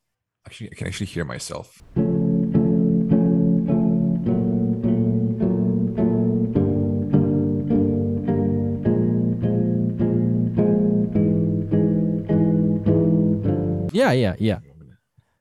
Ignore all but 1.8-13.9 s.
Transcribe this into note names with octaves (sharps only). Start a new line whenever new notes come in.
C#3 F3 A3 C#4
C#3 F3 A3 C#4
C#3 F3 A3 C#4
C#3 F3 A3 C#4
A#2 F#3 A3
A#2 F#3 A3
A#2 F#3 A3
A#2 F#3 A3
G2 D3 G3 A#3
G2 D3 G3 A#3
G2 D3 G3 A#3
G2 D3 G3 A#3
A#2 F3 G#3
A#2 F3 G#3
A#2 F3 G#3
A#2 F3 G#3
G#2 E3 G#3
G#2 E3 G#3
G#2 E3 G#3
G#2 E3 G#3
G2 D3 F3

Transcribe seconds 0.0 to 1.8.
actually, I can actually hear myself.